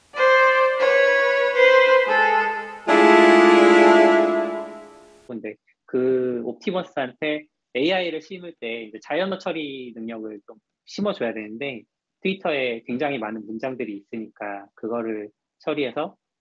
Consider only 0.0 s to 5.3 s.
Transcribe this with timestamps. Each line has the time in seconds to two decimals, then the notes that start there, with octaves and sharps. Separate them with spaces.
0.14 C5 D5
0.78 B4 C#5
1.54 B4 C5
2.06 G#3 A4
2.88 G#3 A3 D4 E4 F4 G#4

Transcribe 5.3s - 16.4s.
근데 그 옵티머스한테 AI를 심을 때 이제 자연어 처리 능력을 좀 심어줘야 되는데 트위터에 굉장히 많은 문장들이 있으니까 그거를 처리해서